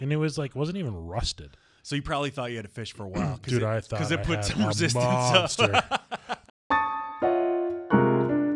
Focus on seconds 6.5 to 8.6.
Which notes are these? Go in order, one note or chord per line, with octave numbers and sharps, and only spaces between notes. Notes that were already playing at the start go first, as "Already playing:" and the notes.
A5 C#6 D#6 A6
F4 C#5 D#5 E5 F#5
C3 G#3 F4 A#4 C#6 F#6
D4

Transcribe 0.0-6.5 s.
And it was like wasn't even rusted. So you probably thought you had to fish for a while, Dude, it, I thought because it I put some resistance. up.